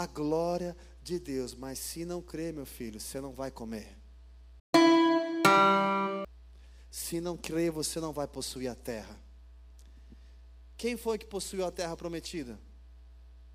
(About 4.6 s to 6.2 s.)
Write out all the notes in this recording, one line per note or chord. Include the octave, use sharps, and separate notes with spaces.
E4
G3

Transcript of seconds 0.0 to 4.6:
glória de Deus. Mas se não crer, meu filho, você não vai comer.